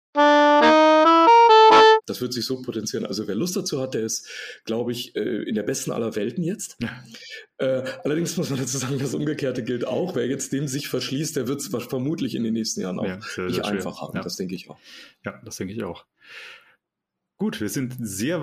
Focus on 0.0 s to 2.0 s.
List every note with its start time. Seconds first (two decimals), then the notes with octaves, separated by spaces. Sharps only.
0.17 D4
0.61 A#3 D#4
1.05 E4
1.27 A#4
1.49 A4
1.71 C#4 E4 A4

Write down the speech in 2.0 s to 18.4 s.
Das wird sich so potenzieren. Also wer Lust dazu hat, der ist, glaube ich, äh, in der besten aller Welten jetzt. Ja. Äh, allerdings muss man dazu sagen, das Umgekehrte gilt auch. Wer jetzt dem sich verschließt, der wird es vermutlich in den nächsten Jahren auch ja, sehr, nicht sehr einfach haben. Das denke ich auch. Ja, das denke ich auch. Gut, wir sind sehr